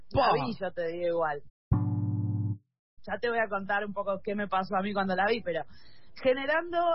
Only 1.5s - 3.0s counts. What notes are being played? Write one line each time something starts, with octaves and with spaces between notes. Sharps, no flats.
G#2 B2 F3 D4